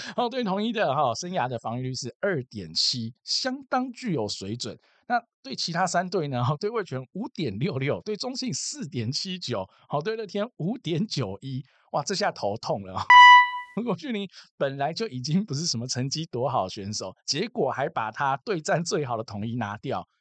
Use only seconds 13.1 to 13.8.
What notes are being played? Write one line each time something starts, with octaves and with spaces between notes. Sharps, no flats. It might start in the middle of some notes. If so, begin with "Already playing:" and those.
Already playing: B5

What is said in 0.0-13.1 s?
哦，对同一的哈，生涯的防御率是二点七，相当具有水准。那对其他三队呢？哈，对味全五点六六，对中信四点七九，好，对乐天五点九一，哇，这下头痛了。